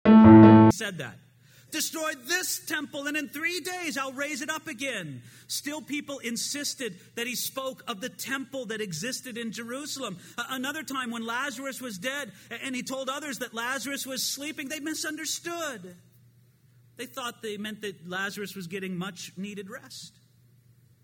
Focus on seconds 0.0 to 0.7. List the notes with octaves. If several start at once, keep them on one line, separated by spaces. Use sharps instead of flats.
A3
A2
A3